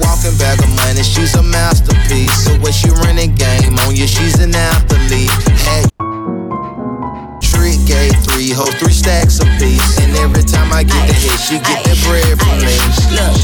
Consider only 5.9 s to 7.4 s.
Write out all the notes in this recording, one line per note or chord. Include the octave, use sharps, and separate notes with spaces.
A2 C#6
F#3 A#3
C#2 C6
B2 G#3 C4
D2 B5